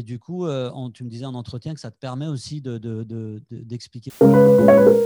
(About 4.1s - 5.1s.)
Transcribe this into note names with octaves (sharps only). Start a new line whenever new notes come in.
C#3 G#3 C#4 A#4
B4
B4
A#2 G#3 C#4 B4
C#5
B4
A#4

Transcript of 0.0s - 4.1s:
du coup, euh, tu me disais en entretien que ça te permet aussi d'expliquer